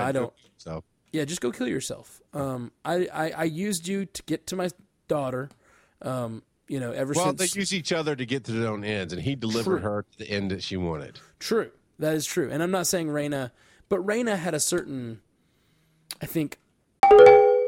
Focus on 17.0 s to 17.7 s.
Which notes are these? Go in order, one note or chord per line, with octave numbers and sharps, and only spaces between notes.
G5
G#4
B4
G5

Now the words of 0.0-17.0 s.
I don't. So Yeah, just go kill yourself. Um, I, I, I used you to get to my daughter. Um, You know, ever Well, since they use each other to get to their own ends, and he delivered True. her to the end that she wanted. True. That is true. And I'm not saying Raina, but Raina had a certain, I think,